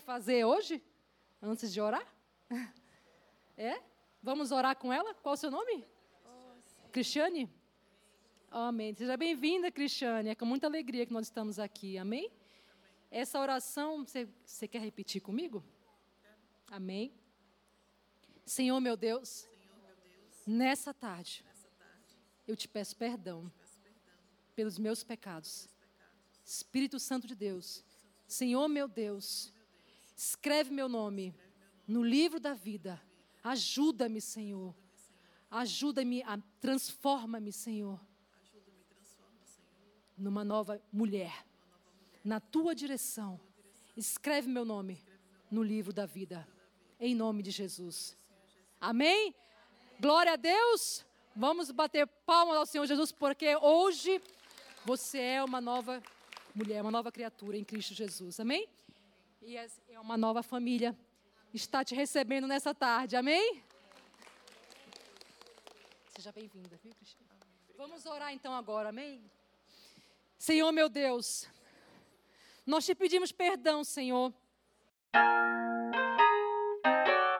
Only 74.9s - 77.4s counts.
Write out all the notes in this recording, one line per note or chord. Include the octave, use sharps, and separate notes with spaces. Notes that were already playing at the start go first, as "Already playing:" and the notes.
A#3 F4 G#5 F6
A#3 C5
G#4 A#5 B5 D#6
C4 D#4 A5
F#4 A4 C#5 D5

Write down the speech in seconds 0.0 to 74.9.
fazer hoje? Antes de orar? É? Vamos orar com ela? Qual o seu nome? Cristiane? Amém. Seja bem-vinda, Cristiane. É com muita alegria que nós estamos aqui. Amém? Essa oração, você, você quer repetir comigo? Amém. Senhor, meu Deus, Nessa tarde, eu te peço perdão pelos meus pecados. Espírito Santo de Deus, Senhor meu Deus, escreve meu nome no livro da vida. Ajuda-me, Senhor. Ajuda-me, transforma-me, Senhor, numa nova mulher. Na tua direção. Escreve meu nome no livro da vida. Em nome de Jesus. Amém? Glória a Deus. Vamos bater palmas ao Senhor Jesus, porque hoje você é uma nova mulher, uma nova criatura em Cristo Jesus. Amém? E é uma nova família. Está te recebendo nessa tarde. Amém? Seja bem-vinda, viu, Cristina? Vamos orar então agora, amém? Senhor meu Deus, nós te pedimos perdão, Senhor